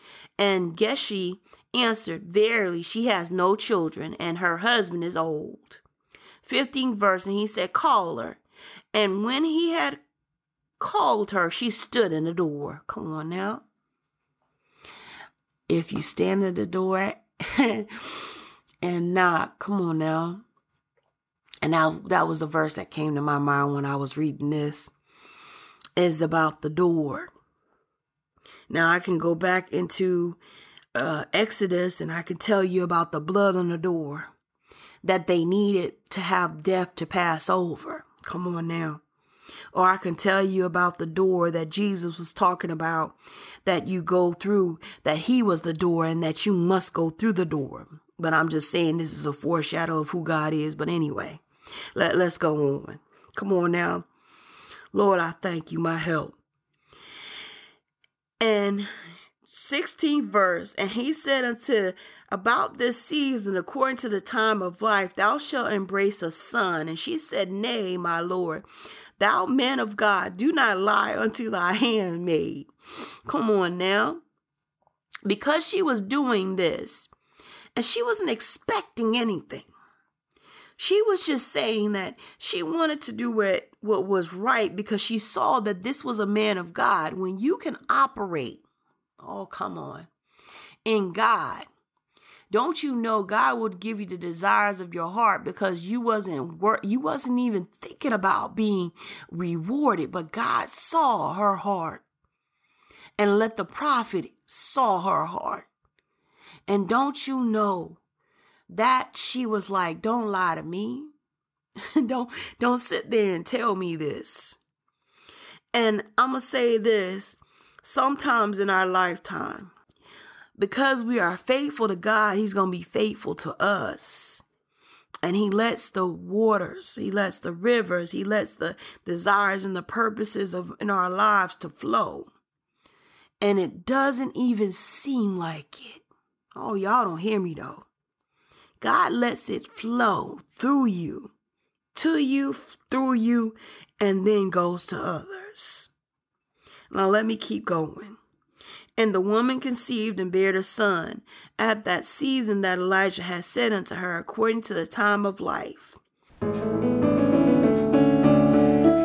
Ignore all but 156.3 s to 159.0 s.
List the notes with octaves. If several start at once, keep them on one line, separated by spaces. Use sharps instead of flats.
A1 G#3
A3
A2 E3
B3
A1 D4
C#4
A2 E3 C#4
B3
D2 A3
D3 C#4
D2 D4
D3
E4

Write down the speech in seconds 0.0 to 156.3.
And Geshi answered, Verily, she has no children, and her husband is old. 15 verse, and he said, Call her. And when he had called her, she stood in the door. Come on now. If you stand at the door and knock, come on now. And now that was a verse that came to my mind when I was reading this is about the door. Now I can go back into uh, Exodus and I can tell you about the blood on the door that they needed to have death to pass over. Come on now. Or I can tell you about the door that Jesus was talking about that you go through, that he was the door and that you must go through the door. But I'm just saying this is a foreshadow of who God is. But anyway, let, let's go on. Come on now. Lord, I thank you, my help. And 16th verse, and he said unto about this season, according to the time of life, thou shalt embrace a son. And she said, Nay, my Lord, thou man of God, do not lie unto thy handmaid. Come on now. Because she was doing this, and she wasn't expecting anything. She was just saying that she wanted to do what, what was right because she saw that this was a man of God. When you can operate Oh, come on. In God, don't you know God would give you the desires of your heart because you wasn't work you wasn't even thinking about being rewarded, but God saw her heart and let the prophet saw her heart. And don't you know that she was like, don't lie to me. don't don't sit there and tell me this. And I'm going to say this, sometimes in our lifetime. Because we are faithful to God, He's going to be faithful to us. And He lets the waters, He lets the rivers, He lets the desires and the purposes of in our lives to flow. And it doesn't even seem like it. Oh, y'all don't hear me though. God lets it flow through you, to you, through you, and then goes to others. Now let me keep going. And the woman conceived and bare a son at that season that Elisha had said unto her, according to the time of life.